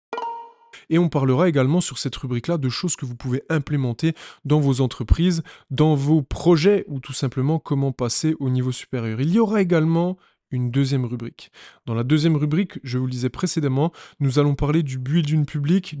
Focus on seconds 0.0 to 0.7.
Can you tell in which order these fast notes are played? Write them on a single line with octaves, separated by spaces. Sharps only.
A#4 B5 A#5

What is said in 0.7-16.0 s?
et on parlera également sur cette rubrique là de choses que vous pouvez implémenter dans vos entreprises, dans vos projets ou tout simplement comment passer au niveau supérieur. Il y aura également une deuxième rubrique. Dans la deuxième rubrique, je vous le disais précédemment, nous allons parler du build public,